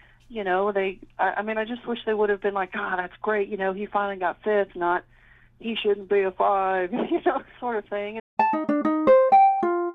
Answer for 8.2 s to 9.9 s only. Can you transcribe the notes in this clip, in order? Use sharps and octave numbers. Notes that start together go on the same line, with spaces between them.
A5
D#4
D4
D#4
C5
G5
F4